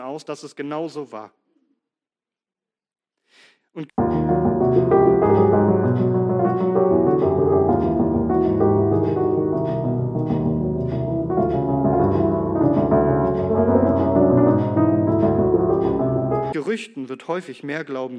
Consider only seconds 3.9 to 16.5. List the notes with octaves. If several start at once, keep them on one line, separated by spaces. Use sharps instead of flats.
D#2 F4
D#3
F#3 F4
D#2
C3 F#4
F3
C#2 G4
F3
G#2 G#4
G4
F#3 G#4
G#2 G4
F#3
B2
F#3
F#3
F#3
F4
F#3 F#4
F#3
F#3 G4
E2
D3 F#4
F#2 G4
D3 G4
G#4
F#2 G4
D#2 F4
E3
D#2
D#2
E3 F#4
G#2
G#2 G4
E3
D#3 G#4
D#3 G4
F#4
D#3
G4
D#3
C2
C2
B2
B2
D#3
D#2
D#2
F#3
C3
C2
E3
E3
F#4
D2 F4
C#3
C#3
D2
F4
G2 F#4
E3
E3
E3
D#4
C#3 D4
D2
D2
C#3
F#3
F#2
A3
F#2 A#3
F#2 B3
C4
C2 C#4
C2
C#4
F#3 D4
B2
D4
G#2 D#4
G#2
E3 D#4
G#2
D2 E4
D2
D2 F#4
F3 F#4
C#2 G4
C#2
C3
C#2
G#4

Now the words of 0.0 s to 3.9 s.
aus, dass es genauso war? Und